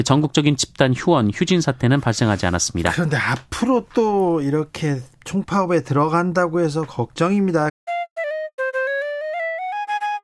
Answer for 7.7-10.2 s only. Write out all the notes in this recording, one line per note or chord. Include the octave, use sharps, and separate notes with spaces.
F5
E5
D5
D#5
C5
C5
C#5
D5
D#5
F5
E5
F#5
G#5
G#5
G#5